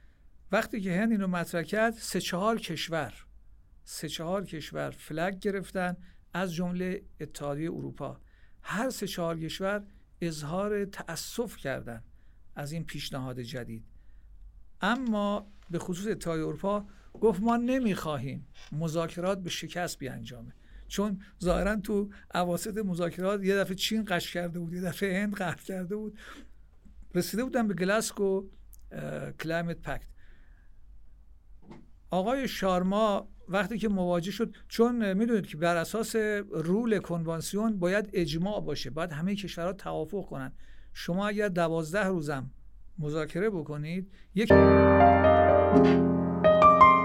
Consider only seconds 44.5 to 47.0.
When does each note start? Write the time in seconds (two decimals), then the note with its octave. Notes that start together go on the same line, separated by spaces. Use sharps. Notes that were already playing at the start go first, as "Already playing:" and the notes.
Already playing: F2 D#3 G3 D5
45.00 F5
45.24 D#5
45.49 D5
45.72 C3 F3 G#3
46.44 D#5
46.62 D6
46.81 C6